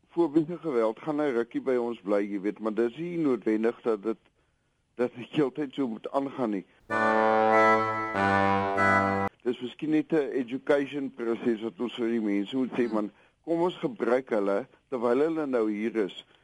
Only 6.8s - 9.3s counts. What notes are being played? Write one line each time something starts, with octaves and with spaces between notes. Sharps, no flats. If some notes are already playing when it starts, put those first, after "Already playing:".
A2 A3 D4 B4 D5
A3 E4 A4 E5
G2 D4 B4 D5
G2 B3 E4 B4 E5